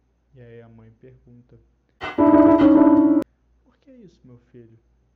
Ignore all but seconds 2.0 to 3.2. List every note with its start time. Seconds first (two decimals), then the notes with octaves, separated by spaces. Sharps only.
2.18 D4 E4
2.26 D#4
2.33 D4 E4
2.46 D4 E4
2.61 C#4 D#4
2.75 D4 E4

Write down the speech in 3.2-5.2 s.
Por que isso, meu filho?